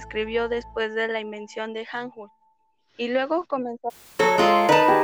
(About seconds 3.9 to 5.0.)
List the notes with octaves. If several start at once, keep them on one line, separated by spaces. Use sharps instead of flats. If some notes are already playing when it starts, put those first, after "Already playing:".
F#3 A4 C#5 A#5
G#3 F4 A4
D#4 A#4 B4 D#5 A5
G4 G#4